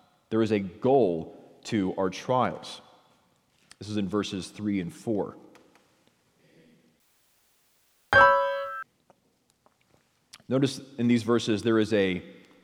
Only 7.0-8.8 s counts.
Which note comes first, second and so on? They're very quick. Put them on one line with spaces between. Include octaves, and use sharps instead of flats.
G6 C#5 E6 B5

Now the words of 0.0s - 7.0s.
There is a goal to our trials. This is in verses 3 and 4.